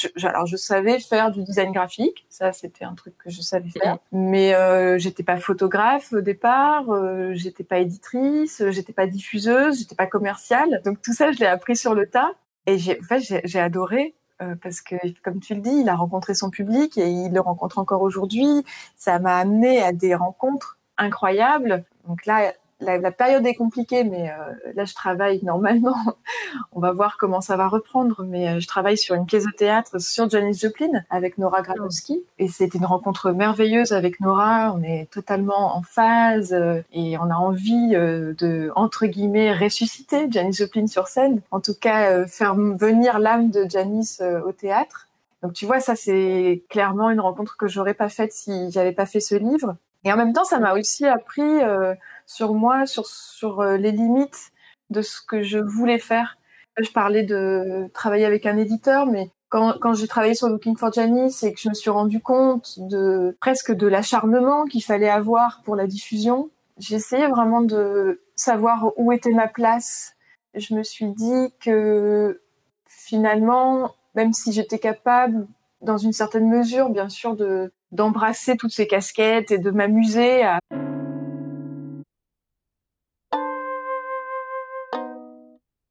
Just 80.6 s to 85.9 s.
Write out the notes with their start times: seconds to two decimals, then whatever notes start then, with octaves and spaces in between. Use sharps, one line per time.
80.71 D3 C4 C#4 E4
83.33 D4 B4 C5 A5
84.93 B3 D#4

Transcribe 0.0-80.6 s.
alors je savais faire du design graphique, ça c'était un truc que je savais faire. Mais j'étais pas photographe au départ, j'étais pas éditrice, j'étais pas diffuseuse, j'étais pas commerciale. Donc tout ça, je l'ai appris sur le tas. Et j'ai, en fait, j'ai adoré euh, parce que, comme tu le dis, il a rencontré son public et il le rencontre encore aujourd'hui. Ça m'a amené à des rencontres incroyables. Donc là, la, la, période est compliquée, mais euh, là, je travaille normalement. On va voir comment ça va reprendre, mais euh, je travaille sur une pièce de théâtre sur Janis Joplin avec Nora Grabowski. Et c'était une rencontre merveilleuse avec Nora. On est totalement en phase euh, et on a envie de, entre guillemets, ressusciter Janis Joplin sur scène. En tout cas, faire venir l'âme de Janis au théâtre. Donc tu vois, ça c'est clairement une rencontre que j'aurais pas faite si j'avais pas fait ce livre. Et en même temps, ça m'a aussi appris sur moi, sur, sur euh, les limites de ce que je voulais faire. Je parlais de travailler avec un éditeur, mais quand, quand j'ai travaillé sur Looking for Janice et que je me suis rendu compte de presque de l'acharnement qu'il fallait avoir pour la diffusion, essayé vraiment de savoir où était ma place. Je me suis dit que finalement, même si j'étais capable, dans une certaine mesure, bien sûr, de d'embrasser toutes ces casquettes et de m'amuser à